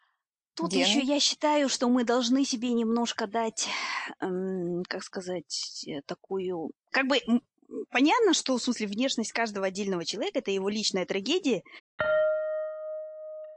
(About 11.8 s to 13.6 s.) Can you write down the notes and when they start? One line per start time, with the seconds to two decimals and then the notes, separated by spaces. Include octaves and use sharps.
12.00 D#5 F6